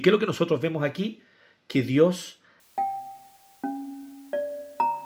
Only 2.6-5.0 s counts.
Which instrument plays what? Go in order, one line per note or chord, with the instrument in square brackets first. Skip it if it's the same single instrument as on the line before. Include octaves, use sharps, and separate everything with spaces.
[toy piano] G5
C#4
D5
A#5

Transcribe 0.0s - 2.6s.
¿qué es lo que nosotros vemos aquí? Que Dios